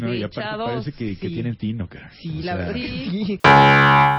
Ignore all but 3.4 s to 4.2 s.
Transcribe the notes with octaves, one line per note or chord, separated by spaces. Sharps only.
C#2